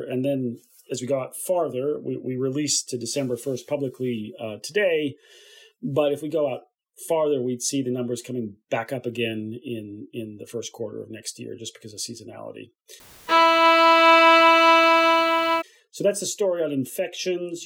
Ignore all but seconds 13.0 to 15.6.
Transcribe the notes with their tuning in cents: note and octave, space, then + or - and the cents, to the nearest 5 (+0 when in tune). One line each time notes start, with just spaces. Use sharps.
E4 +0 B5 +10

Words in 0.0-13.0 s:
And then as we go out farther, we, we released to December 1st publicly uh, today. But if we go out farther, we'd see the numbers coming back up again in, in the first quarter of next year just because of seasonality.